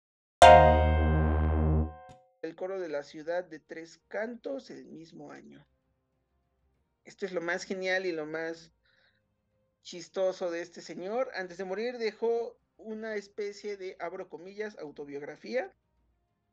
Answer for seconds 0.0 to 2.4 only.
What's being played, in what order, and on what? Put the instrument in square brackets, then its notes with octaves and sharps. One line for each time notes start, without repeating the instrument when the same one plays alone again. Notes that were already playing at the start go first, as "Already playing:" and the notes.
[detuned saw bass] D#2 [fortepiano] C5 F#5 A#5 [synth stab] D#5 F5